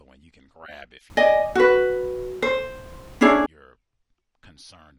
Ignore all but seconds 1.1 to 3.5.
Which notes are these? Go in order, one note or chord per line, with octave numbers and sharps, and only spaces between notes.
D5 D#5 G#5
F#4 B4
C5
C#4 D4 E4 G#4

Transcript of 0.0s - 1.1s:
one you can grab if